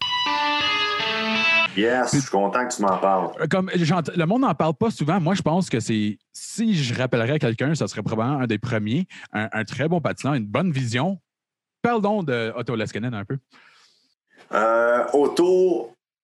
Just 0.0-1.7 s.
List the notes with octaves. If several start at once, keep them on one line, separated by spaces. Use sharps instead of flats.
B5
D4
G#4
A3
E4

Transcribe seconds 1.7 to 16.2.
Yes, je suis content que tu m'en parles. Euh, Comme j'ent- le monde n'en parle pas souvent, moi je pense que c'est si je rappellerais quelqu'un, ce serait probablement un des premiers, un, un très bon patineur, une bonne vision. Parle donc de Otto Leskinen un peu. Euh, Otto,